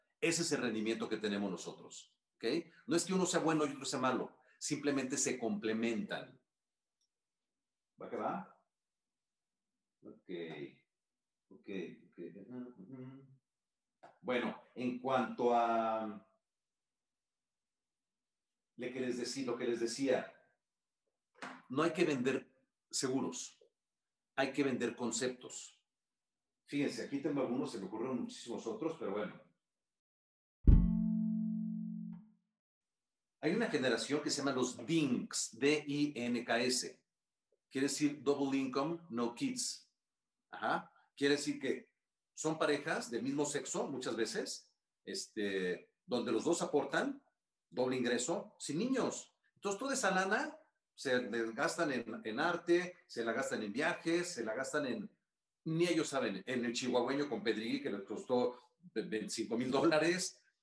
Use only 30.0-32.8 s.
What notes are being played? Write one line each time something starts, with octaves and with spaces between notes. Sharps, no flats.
F3 A3